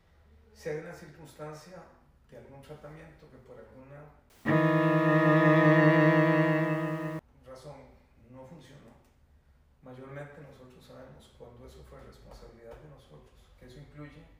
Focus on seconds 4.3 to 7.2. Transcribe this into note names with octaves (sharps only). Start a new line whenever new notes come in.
D#3 E3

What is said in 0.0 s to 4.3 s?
Si hay una circunstancia de algún tratamiento que por alguna